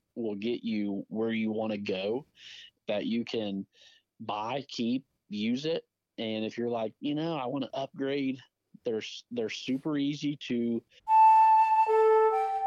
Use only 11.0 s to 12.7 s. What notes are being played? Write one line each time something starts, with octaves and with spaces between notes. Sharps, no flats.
A5
A4
G5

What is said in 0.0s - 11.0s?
will get you where you want to go, that you can buy, keep, use it, and if you're like, you know, I want to upgrade, they're they're super easy to